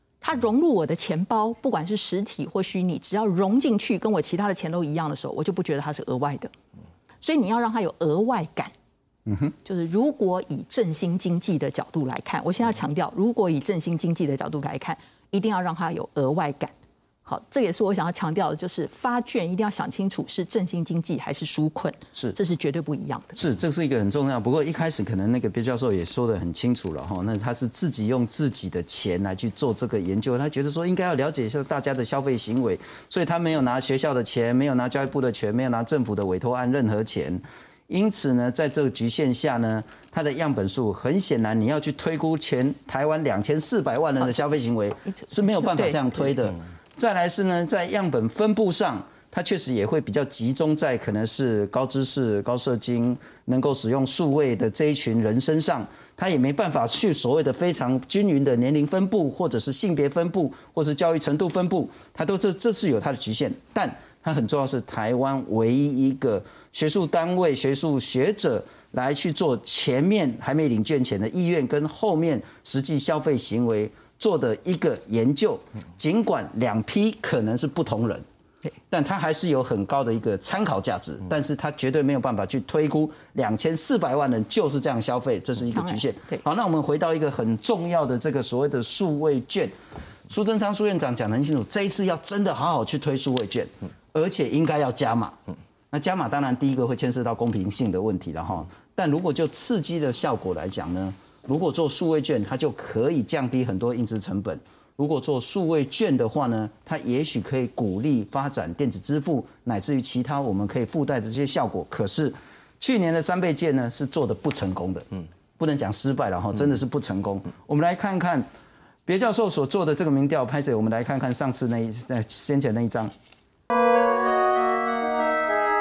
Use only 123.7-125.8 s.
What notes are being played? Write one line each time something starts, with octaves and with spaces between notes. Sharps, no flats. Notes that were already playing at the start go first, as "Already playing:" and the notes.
Already playing: A#3 B4
C#5
F#4
D#5
A#3 E5
F#5
D#4
E5
G#4 E5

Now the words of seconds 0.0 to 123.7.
它融入我的钱包，不管是实体或虚拟，只要融进去，跟我其他的钱都一样的时候，我就不觉得它是额外的。所以你要让它有额外感。嗯哼，就是如果以振兴经济的角度来看，我现在强调，如果以振兴经济的角度来看，一定要让它有额外感。好，这也是我想要强调的，就是发券一定要想清楚是振兴经济还是纾困，是，这是绝对不一样的。是，这是一个很重要。不过一开始可能那个别教授也说的很清楚了哈，那他是自己用自己的钱来去做这个研究，他觉得说应该要了解一下大家的消费行为，所以他没有拿学校的钱，没有拿教育部的钱，没有拿政府的委托案任何钱。因此呢，在这个局限下呢，它的样本数很显然你要去推估全台湾两千四百万人的消费行为是没有办法这样推的。再来是呢，在样本分布上，它确实也会比较集中在可能是高知识、高射精能够使用数位的这一群人身上，它也没办法去所谓的非常均匀的年龄分布，或者是性别分布，或是教育程度分布，它都这这是有它的局限。但它很重要是台湾唯一一个学术单位、学术学者来去做前面还没领券前的意愿跟后面实际消费行为做的一个研究，尽管两批可能是不同人。但它还是有很高的一个参考价值，但是它绝对没有办法去推估两千四百万人就是这样消费，这是一个局限。好，那我们回到一个很重要的这个所谓的数位券，苏贞昌苏院长讲得很清楚，这一次要真的好好去推数位券，而且应该要加码。那加码当然第一个会牵涉到公平性的问题了哈，但如果就刺激的效果来讲呢，如果做数位券，它就可以降低很多印制成本。如果做数位券的话呢，它也许可以鼓励发展电子支付，乃至于其他我们可以附带的这些效果。可是去年的三倍券呢是做的不成功的，嗯，不能讲失败了哈，真的是不成功。我们来看看别教授所做的这个民调，拍摄我们来看看上次那一在先前那一张，